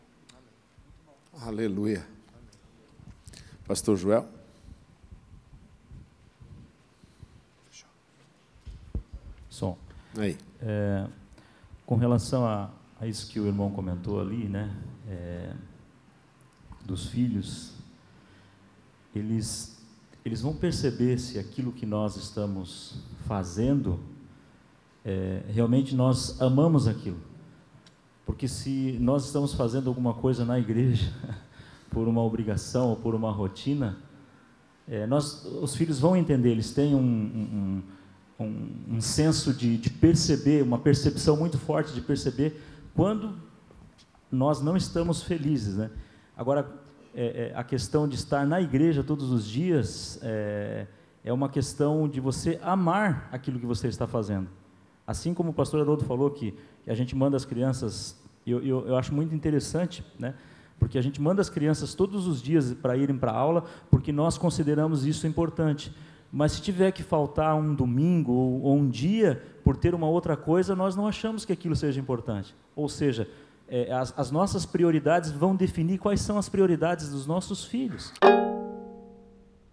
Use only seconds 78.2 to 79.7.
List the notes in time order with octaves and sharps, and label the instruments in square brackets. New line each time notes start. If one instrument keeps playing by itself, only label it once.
[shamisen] G3 A#3 G#4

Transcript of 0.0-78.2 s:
Aleluia. Pastor Joel? Som. Aí. É, com relação a, a, isso que o irmão comentou ali, né, é, dos filhos, eles, eles vão perceber se aquilo que nós estamos fazendo, é, realmente nós amamos aquilo. Porque se nós estamos fazendo alguma coisa na igreja, por uma obrigação ou por uma rotina, é, nós, os filhos vão entender, eles têm um, um, um, um senso de, de perceber, uma percepção muito forte de perceber quando nós não estamos felizes. Né? Agora, é, é, a questão de estar na igreja todos os dias é, é uma questão de você amar aquilo que você está fazendo. Assim como o pastor Haroldo falou que a gente manda as crianças, eu, eu, eu acho muito interessante, né? porque a gente manda as crianças todos os dias para irem para a aula, porque nós consideramos isso importante. Mas se tiver que faltar um domingo ou, ou, um dia por ter uma outra coisa, nós não achamos que aquilo seja importante. Ou seja, é, as, as, nossas prioridades vão definir quais são as prioridades dos nossos filhos.